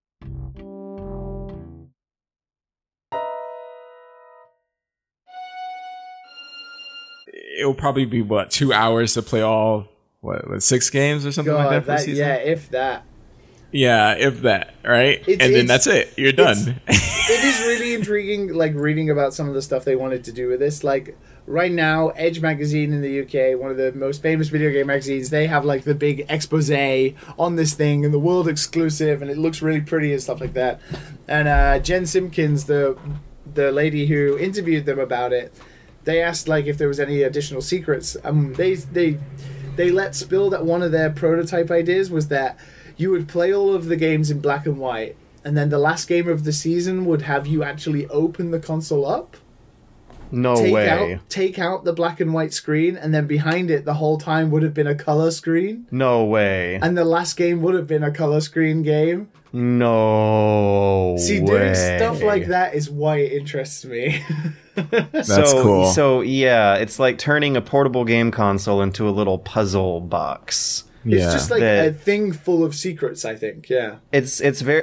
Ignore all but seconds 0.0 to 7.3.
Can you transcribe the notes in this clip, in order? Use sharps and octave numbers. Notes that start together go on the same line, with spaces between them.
F#1 C2
G3 C#4 E4
F1 D3
E2 C#3
B4 D#5 E5 A#5
F#5
F6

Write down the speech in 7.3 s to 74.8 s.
it will probably be what two hours to play all what, what six games or something like that for that, season. yeah, if that. Yeah, if that, right? It's- and then that's it. You're done. it is really intriguing like reading about some of the stuff they wanted to do with this like right now edge magazine in the uk one of the most famous video game magazines they have like the big expose on this thing and the world exclusive and it looks really pretty and stuff like that and uh, jen simpkins the the lady who interviewed them about it they asked like if there was any additional secrets um they they they let spill that one of their prototype ideas was that you would play all of the games in black and white and then the last game of the season would have you actually open the console up No take way. out take out the black and white screen and then behind it the whole time would have been a color screen No way. and the last game would have been a color screen game No see way. doing stuff like that is why it interests me That's so, cool. So yeah, it's like turning a portable game console into a little puzzle box. Yeah. it's just like That- a thing full of secrets i think yeah It's it's very